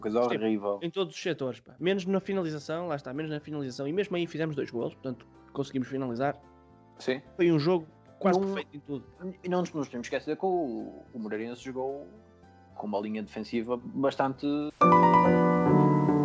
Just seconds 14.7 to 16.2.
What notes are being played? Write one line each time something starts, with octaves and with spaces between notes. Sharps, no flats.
F3 B3 D4 D6
B5
A#5
B5
F3 B3 D4
D3 F#3 A#3 D#4
D3